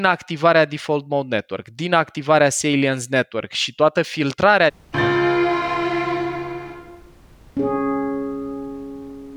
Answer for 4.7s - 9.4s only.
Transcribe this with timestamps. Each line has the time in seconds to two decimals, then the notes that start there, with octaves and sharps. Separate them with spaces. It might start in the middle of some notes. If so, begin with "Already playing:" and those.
4.94 C#2 F4 G6 A6
7.57 C#4 G#4